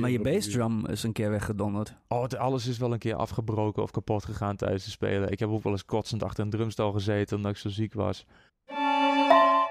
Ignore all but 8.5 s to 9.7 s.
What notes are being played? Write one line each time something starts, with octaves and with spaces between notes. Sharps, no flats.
C#4 D5 A5
E5 C6